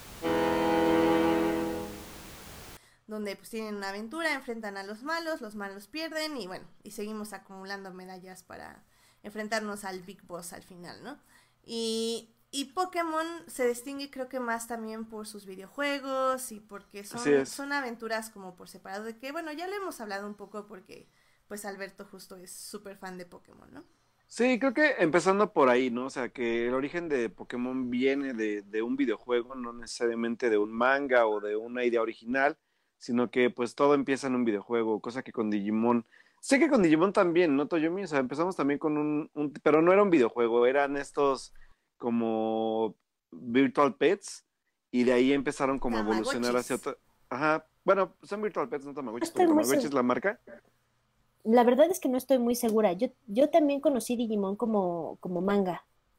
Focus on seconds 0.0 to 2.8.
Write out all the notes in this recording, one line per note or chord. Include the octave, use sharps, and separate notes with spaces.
E2 G#2 E3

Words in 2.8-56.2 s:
donde pues tienen una aventura, enfrentan a los malos, los malos pierden y bueno, y seguimos acumulando medallas para enfrentarnos al Big Boss al final, ¿no? Y, y Pokémon se distingue creo que más también por sus videojuegos y porque son, son aventuras como por separado, de que bueno, ya lo hemos hablado un poco porque pues Alberto justo es súper fan de Pokémon, ¿no? Sí, creo que empezando por ahí, ¿no? O sea, que el origen de Pokémon viene de, de un videojuego, no necesariamente de un manga o de una idea original, sino que pues todo empieza en un videojuego, cosa que con Digimon, sé que con Digimon también, ¿no, Toyomi? O sea, empezamos también con un, un- pero no era un videojuego, eran estos como Virtual Pets, y de ahí empezaron como a evolucionar hacia otra... Ajá, bueno, son Virtual Pets, no Tamagotchis, Tamagotchi es la marca. La verdad es que no estoy muy segura. Yo, yo también conocí Digimon como, como manga.